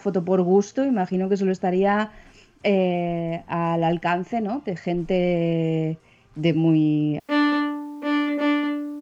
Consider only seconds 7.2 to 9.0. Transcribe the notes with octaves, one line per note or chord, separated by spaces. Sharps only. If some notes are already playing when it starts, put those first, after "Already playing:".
D4
D4
D4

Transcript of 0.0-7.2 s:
foto por gusto, imagino que solo estaría eh, al alcance ¿no? de gente de muy